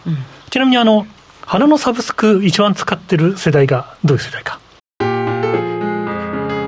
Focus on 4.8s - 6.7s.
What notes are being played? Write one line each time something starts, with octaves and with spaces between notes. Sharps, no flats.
A#2 G4
A#2
A4
F3 G#4
G#3
F2
C#3
G#4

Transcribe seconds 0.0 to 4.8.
うん、ちなみにあの、花のサブスク、一番使ってる世代がどういう世代か。